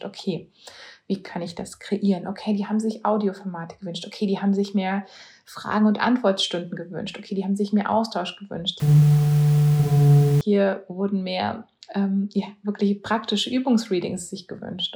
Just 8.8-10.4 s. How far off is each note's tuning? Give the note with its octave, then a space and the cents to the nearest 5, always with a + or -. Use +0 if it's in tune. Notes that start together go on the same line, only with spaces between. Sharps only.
D3 +10
D3 -35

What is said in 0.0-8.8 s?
Okay, wie kann ich das kreieren? Okay, die haben sich Audioformate gewünscht. Okay, die haben sich mehr Fragen- und Antwortstunden gewünscht. Okay, die haben sich mehr Austausch gewünscht.